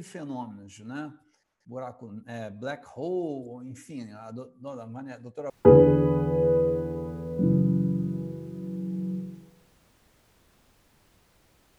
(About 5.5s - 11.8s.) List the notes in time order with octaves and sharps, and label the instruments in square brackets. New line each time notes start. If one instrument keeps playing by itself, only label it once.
[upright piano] E2 D3 G#4 B4
F#2 C#3 E3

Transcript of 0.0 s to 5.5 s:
fenômenos, né? Buraco, é, black hole, enfim, a, doutora